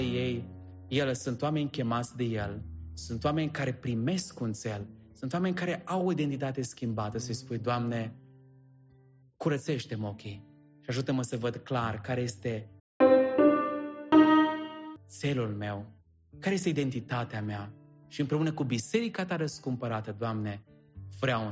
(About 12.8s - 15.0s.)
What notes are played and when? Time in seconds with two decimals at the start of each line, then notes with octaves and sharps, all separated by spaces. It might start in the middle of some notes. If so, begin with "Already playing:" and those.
13.00 C4
13.38 D4
14.12 D#4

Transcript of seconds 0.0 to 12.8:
ei, el sunt oameni chemați de el, sunt oameni care primesc un cel, sunt oameni care au o identitate schimbată, să-i spui, Doamne, curățește-mă ochii și ajută-mă să văd clar care este